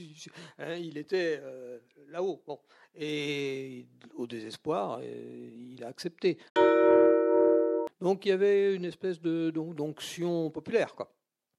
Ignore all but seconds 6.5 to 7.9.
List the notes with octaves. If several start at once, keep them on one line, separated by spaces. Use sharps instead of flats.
E4 F#4 A#4 D5 A#5